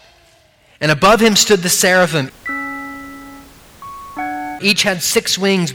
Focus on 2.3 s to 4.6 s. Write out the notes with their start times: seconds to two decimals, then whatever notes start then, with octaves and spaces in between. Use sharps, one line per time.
2.46 C#4 E6 B6
3.82 C#6
4.17 D4 F#5 G#6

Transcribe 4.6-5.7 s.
Each had six wings.